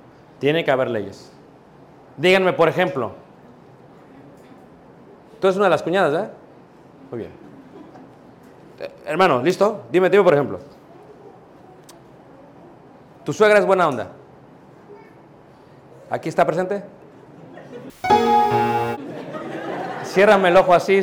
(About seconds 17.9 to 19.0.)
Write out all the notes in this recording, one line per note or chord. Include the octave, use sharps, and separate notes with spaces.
F#5
A#3 G#4 G#5
A#2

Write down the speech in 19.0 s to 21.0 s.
Ciérrame el ojo así.